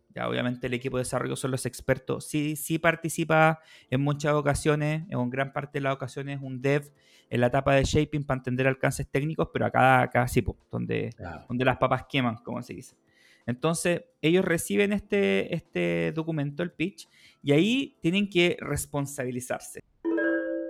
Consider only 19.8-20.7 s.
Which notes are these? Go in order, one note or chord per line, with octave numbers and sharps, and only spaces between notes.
E4
A#4
D5
C5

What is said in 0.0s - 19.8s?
Ya, obviamente el equipo de desarrollo son los expertos. Sí, sí participa en muchas ocasiones, en gran parte de las ocasiones, un dev en la etapa de shaping para entender alcances técnicos, pero acá, acá sí, donde, donde las papas queman, como se dice. Entonces, ellos reciben este, este documento, el pitch, y ahí tienen que responsabilizarse.